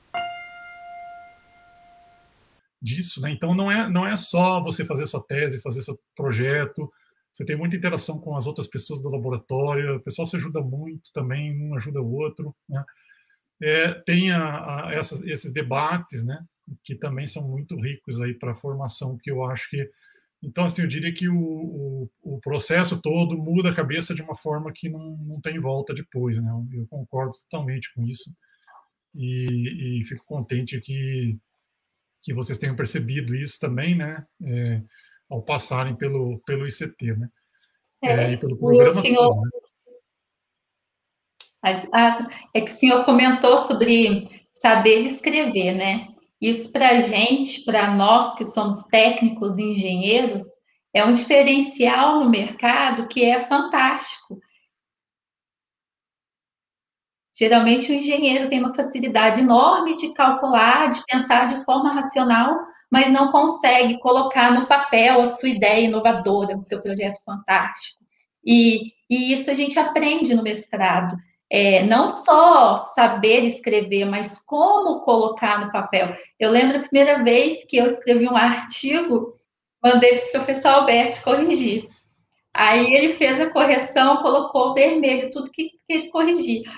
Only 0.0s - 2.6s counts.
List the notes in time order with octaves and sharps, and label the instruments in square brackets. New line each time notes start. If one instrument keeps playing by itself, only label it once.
[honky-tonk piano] F5 F7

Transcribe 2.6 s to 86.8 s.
disso, né, então não é, não é só você fazer sua tese, fazer seu projeto, você tem muita interação com as outras pessoas do laboratório, o pessoal se ajuda muito também, um ajuda o outro, né, é, tem a, a essas, esses debates, né, que também são muito ricos aí para a formação, que eu acho que então, assim, eu diria que o, o, o, processo todo muda a cabeça de uma forma que não, não tem volta depois, né? Eu concordo totalmente com isso e, e fico contente que, que vocês tenham percebido isso também, né? É, ao passarem pelo, pelo ICT, né? É, é e pelo programa senhor... todo, né? É que o senhor comentou sobre saber escrever, né? Isso para a gente, para nós que somos técnicos e engenheiros, é um diferencial no mercado que é fantástico. Geralmente o engenheiro tem uma facilidade enorme de calcular, de pensar de forma racional, mas não consegue colocar no papel a sua ideia inovadora, o seu projeto fantástico. E, e isso a gente aprende no mestrado. É, não só saber escrever, mas como colocar no papel. Eu lembro a primeira vez que eu escrevi um artigo, mandei para o professor Alberto corrigir. Aí ele fez a correção, colocou vermelho, tudo que, que ele corrigir.